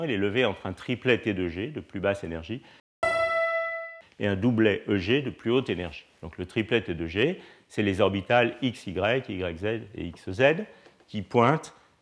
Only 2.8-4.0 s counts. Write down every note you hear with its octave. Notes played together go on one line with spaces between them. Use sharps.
E5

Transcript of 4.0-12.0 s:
et un doublet EG de plus haute énergie. Donc le triplet T de G, c'est les orbitales XY, YZ et XZ qui pointent